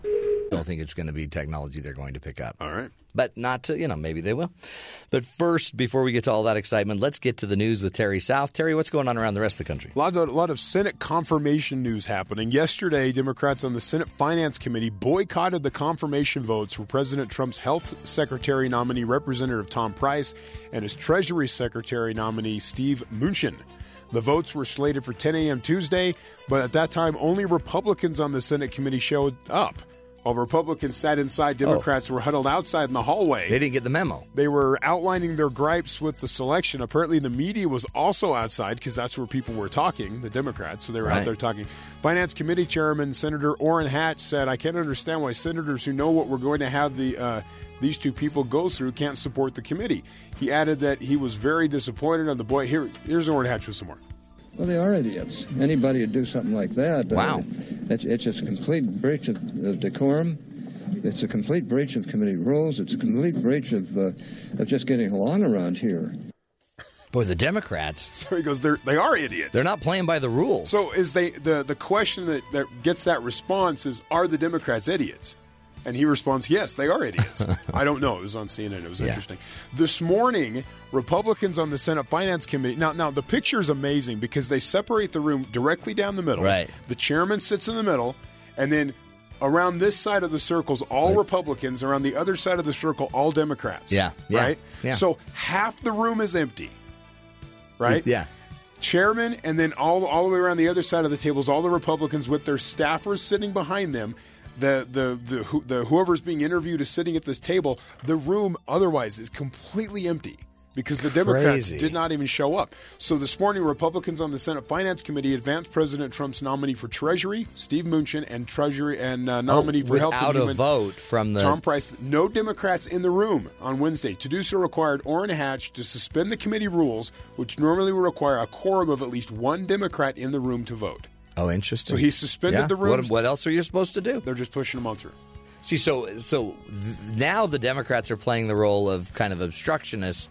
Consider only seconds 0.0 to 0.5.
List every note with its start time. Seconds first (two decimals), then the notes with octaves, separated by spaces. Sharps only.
0.04 G#4
0.13 A#4
0.22 G#4
0.31 G4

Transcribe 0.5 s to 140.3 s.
don't think it's going to be technology they're going to pick up. All right. But not to, you know, maybe they will. But first, before we get to all that excitement, let's get to the news with Terry South. Terry, what's going on around the rest of the country? A lot, of, a lot of Senate confirmation news happening. Yesterday, Democrats on the Senate Finance Committee boycotted the confirmation votes for President Trump's Health Secretary nominee, Representative Tom Price, and his Treasury Secretary nominee, Steve Mnuchin. The votes were slated for 10 a.m. Tuesday, but at that time, only Republicans on the Senate committee showed up. While Republicans sat inside, Democrats were huddled outside in the hallway. They didn't get the memo. They were outlining their gripes with the selection. Apparently, the media was also outside because that's where people were talking, the Democrats. So they were out there talking. Finance Committee Chairman Senator Orrin Hatch said, "I can't understand why senators who know what we're going to have the uh, these two people go through can't support the committee." He added that he was very disappointed on the boy. Here, here's Orrin Hatch with some more. Well, they are idiots. Anybody would do something like that. uh, Wow. It's, it's just a complete breach of, of decorum. It's a complete breach of committee rules. It's a complete breach of uh, of just getting along around here. Boy, the Democrats, So he goes, "They're they are idiots." they're not playing by the rules. So is they the the question that, that gets that response is are the Democrats idiots? And he responds, yes, they are idiots. I don't know. It was on CNN. It was Yeah. interesting. This morning, Republicans on the Senate Finance Committee. Now, now the picture is amazing because they separate the room directly down the middle. Right. The chairman sits in the middle, and then around this side of the circles, all Republicans. Around the other side of the circle, all Democrats. Yeah, yeah, Right. yeah. So half the room is empty. Right yeah. chairman, and then all all the way around the other side of the table is all the Republicans with their staffers sitting behind them. The the the, who, the whoever's being interviewed is sitting at this table. The room otherwise is completely empty because the Democrats Crazy. did not even show up. So this morning, Republicans on the Senate Finance Committee advanced President Trump's nominee for Treasury, Steve Mnuchin, and Treasury and uh, nominee for Health and Oh, Human vote from the Tom Price. No Democrats in the room on Wednesday. To do so required Orrin Hatch to suspend the committee rules, which normally would require a quorum of at least one Democrat in the room to vote. Oh, interesting. So he suspended Yeah. the What, rooms. what else are you supposed to do? They're just pushing them on through. See, so so th- now the Democrats are playing the role of kind of obstructionist,